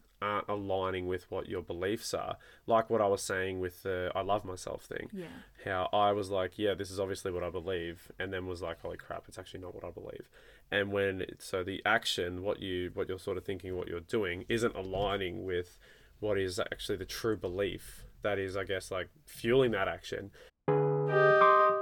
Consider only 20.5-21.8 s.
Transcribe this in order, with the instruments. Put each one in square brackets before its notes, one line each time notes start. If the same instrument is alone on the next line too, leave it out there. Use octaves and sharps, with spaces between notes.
[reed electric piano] D3 G#4 B4
[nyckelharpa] G4 D#5
[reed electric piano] C6 D6 D#6